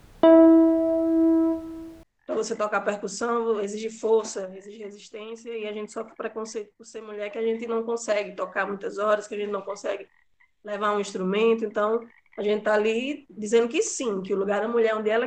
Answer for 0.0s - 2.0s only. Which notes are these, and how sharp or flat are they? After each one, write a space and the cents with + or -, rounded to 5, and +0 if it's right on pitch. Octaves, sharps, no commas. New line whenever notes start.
E4 -15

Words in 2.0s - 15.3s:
para você tocar percussão exige força, exige resistência e a gente sofre preconceito por ser mulher que a gente não consegue tocar muitas horas, que a gente não consegue levar um instrumento. Então a gente está ali dizendo que sim, que o lugar da mulher é onde ela